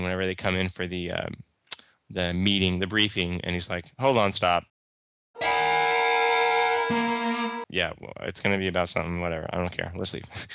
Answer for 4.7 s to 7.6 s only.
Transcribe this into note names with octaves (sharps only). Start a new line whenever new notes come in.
E4 A#4 E5 F#5
A#3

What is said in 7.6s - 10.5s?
Yeah well, it's going to be about something whatever. I don't care. Let's leave.